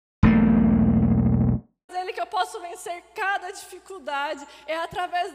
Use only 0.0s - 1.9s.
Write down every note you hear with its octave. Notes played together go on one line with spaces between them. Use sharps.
E1 B1 A3 A#3